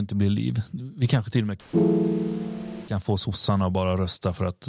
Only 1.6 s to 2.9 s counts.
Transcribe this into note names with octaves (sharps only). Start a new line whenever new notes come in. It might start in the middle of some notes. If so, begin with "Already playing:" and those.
E3 F#3 A3 E4 F4 G#4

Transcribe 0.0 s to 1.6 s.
inte bli liv. Vi kanske till och med